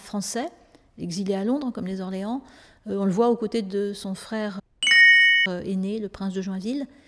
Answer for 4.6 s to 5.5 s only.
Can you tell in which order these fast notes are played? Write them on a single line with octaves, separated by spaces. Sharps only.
F#7 C#7 A#6